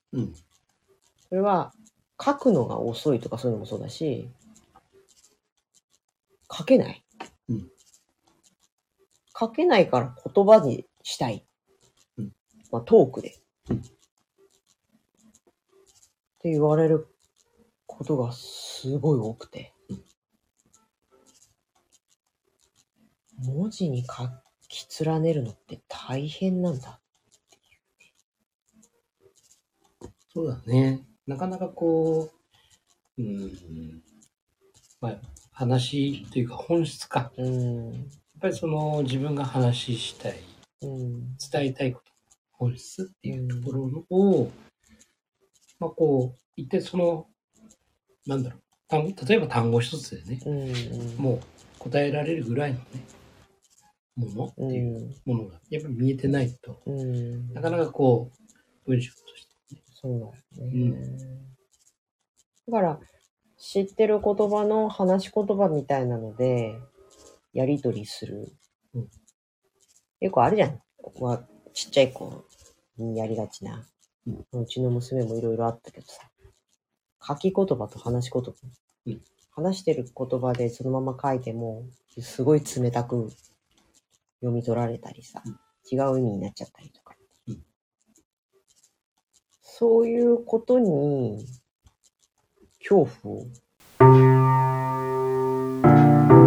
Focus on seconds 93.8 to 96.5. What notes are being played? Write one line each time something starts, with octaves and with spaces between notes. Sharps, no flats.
C3
A#2 D3
C3 E3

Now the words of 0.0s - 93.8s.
うん。それは書くのが遅いとかそういうのもそうだし、書けない。うん書けないから言葉にしたい。うんまあトークで。うんって言われることがすごい多くて。文字に書き連ねるのって大変なんだ。そうだね。なかなかこう、うん。まあ、話というか本質か。うん。やっぱりその自分が話したい、うん。伝えたいこと、本質っていうところを、まあこう、一体その、なんだろう、単例えば単語一つでね、うん。もう答えられるぐらいのね、ものってう。いうんものが、やっぱり見えてないと、うん。なかなかこう、文章としてね。そうだよね。だから、知ってる言葉の話し言葉みたいなので、やりとりする。うんよくあるじゃん。わちっちゃい子にやりがちな。うんうちの娘もいろいろあったけどさ。書き言葉と話し言葉。うん話してる言葉でそのまま書いても、すごい冷たく読み取られたりさ、うん違う意味になっちゃったりとか。うんそういうことに、恐怖を